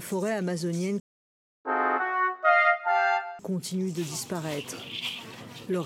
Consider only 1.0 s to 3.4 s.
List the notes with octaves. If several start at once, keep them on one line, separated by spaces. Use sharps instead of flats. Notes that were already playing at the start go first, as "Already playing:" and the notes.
C4 D#4 F4 F#4 G#4 A4
F#4
D#5 F5
G4 F5 G5 A5